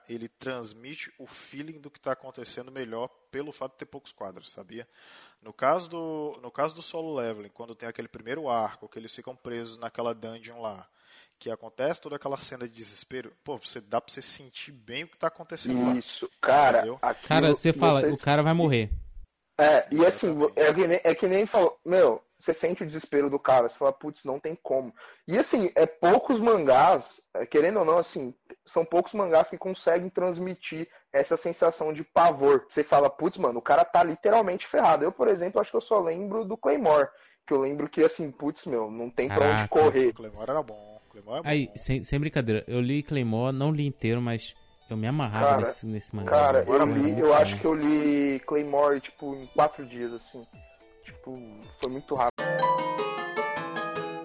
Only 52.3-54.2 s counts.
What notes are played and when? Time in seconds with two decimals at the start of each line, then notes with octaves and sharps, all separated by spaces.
52.38 D#3 F3 D5
52.59 G5
52.62 B5
52.78 D#4
52.98 G#4 C#5
53.17 F4
53.36 A4 D5
53.56 E3 C5
53.76 D#5 G#5
53.95 E3 G#4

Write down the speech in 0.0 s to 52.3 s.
Ele transmite o feeling do que tá acontecendo melhor pelo fato de ter poucos quadros, sabia? No caso do, no caso do solo leveling, quando tem aquele primeiro arco que eles ficam presos naquela dungeon lá, que acontece toda aquela cena de desespero, pô, você dá pra você sentir bem o que tá acontecendo lá. Isso, cara. Entendeu? aquilo- Cara, você fala, vocês- o cara vai morrer. É, e assim, é que, nem, é que nem falou, meu, você sente o desespero do cara, você fala, putz, não tem como. E assim, é poucos mangás, é, querendo ou não, assim, são poucos mangás que conseguem transmitir essa sensação de pavor. Você fala, putz, mano, o cara tá literalmente ferrado. Eu, por exemplo, acho que eu só lembro do Claymore. Que eu lembro que, assim, putz, meu, não tem pra onde Caraca. correr. O Clemore era bom, o Clemore é bom. Aí, sem, sem brincadeira, eu li Claymore, não li inteiro, mas eu me amarrava Cara, nesse, nesse mangá. Cara, eu li, eu acho que eu li Claymore, tipo, em quatro dias, assim. Tipo, foi muito rápido.